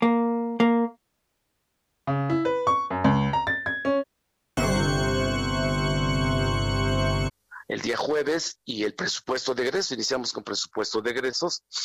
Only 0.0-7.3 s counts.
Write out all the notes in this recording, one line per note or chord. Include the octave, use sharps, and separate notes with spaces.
A#3
A#3
C#3
E4
B4
C#6
F#2
C#2
A#5
A6
G#6
C#4
G1 C3 C5 C#6 F#6 C#7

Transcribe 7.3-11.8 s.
el día jueves y el presupuesto de egresos. Iniciamos con presupuesto de egresos.